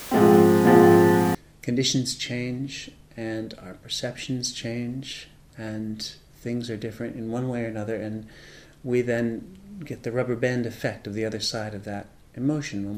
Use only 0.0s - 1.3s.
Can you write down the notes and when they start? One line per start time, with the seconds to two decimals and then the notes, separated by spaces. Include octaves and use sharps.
0.11 G#2 F3 G#3 C4
0.65 G#2 F3 G#3 C4